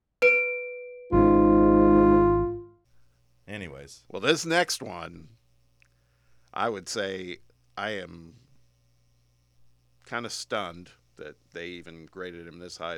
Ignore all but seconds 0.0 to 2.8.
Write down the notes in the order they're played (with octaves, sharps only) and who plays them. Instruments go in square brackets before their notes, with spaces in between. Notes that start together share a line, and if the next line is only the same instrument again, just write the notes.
[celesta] B4 D7
[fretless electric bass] G#1 D#3 C#4 [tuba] G#2 [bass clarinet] F4